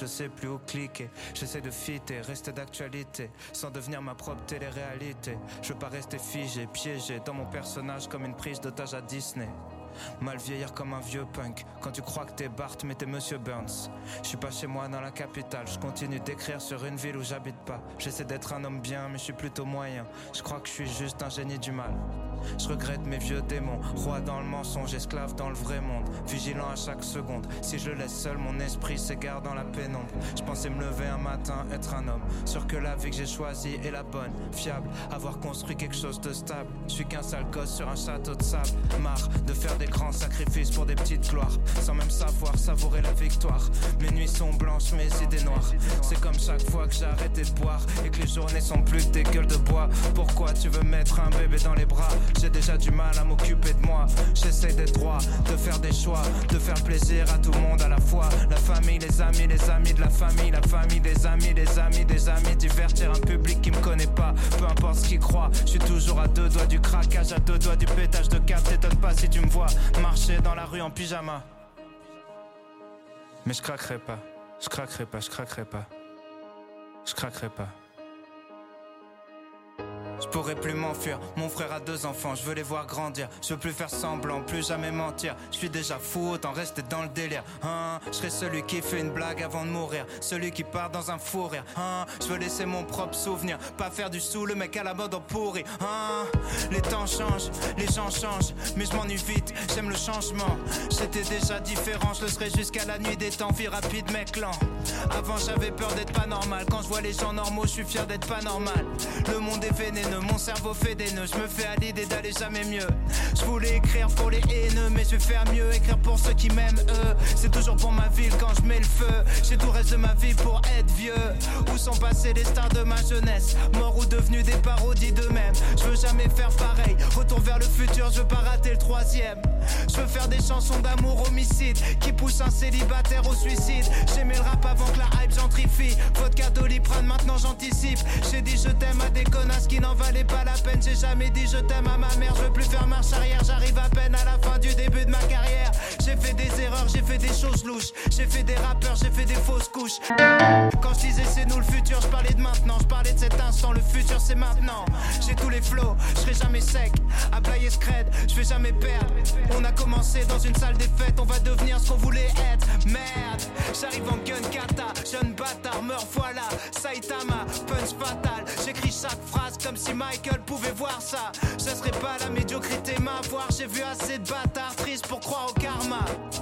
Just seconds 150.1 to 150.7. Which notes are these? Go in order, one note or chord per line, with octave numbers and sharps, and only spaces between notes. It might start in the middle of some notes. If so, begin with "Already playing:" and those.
Already playing: A#3
D4
A2